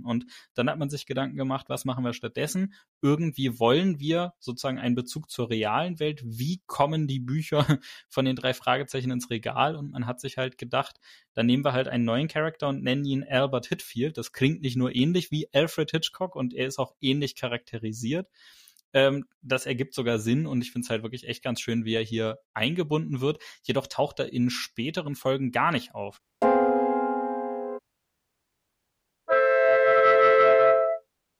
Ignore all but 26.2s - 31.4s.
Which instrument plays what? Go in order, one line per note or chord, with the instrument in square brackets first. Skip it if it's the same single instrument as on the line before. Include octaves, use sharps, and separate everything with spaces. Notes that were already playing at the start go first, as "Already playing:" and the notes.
[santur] B3 C4 G#4 F5
[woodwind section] A4 C5 E5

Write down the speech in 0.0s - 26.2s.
Und dann hat man sich Gedanken gemacht, was machen wir stattdessen? Irgendwie wollen wir sozusagen ein Bezug zur realen Welt. Wie kommen die Bücher von den drei Fragezeichen ins Regal? Und man hat sich halt gedacht, dann nehmen wir halt einen neuen Charakter und nennen ihn Albert Hitfield. Das klingt nicht nur ähnlich wie Alfred Hitchcock und er ist auch ähnlich charakterisiert. Ähm, das ergibt sogar Sinn und ich finde es halt wirklich echt ganz schön, wie er hier eingebunden wird. Jedoch taucht er in späteren Folgen gar nicht auf.